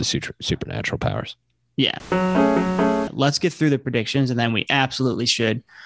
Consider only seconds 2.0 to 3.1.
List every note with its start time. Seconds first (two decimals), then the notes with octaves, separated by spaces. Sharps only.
2.12 F#3
2.35 A3 C#4 G#4
2.56 F#3
2.78 A3 C#4 G#4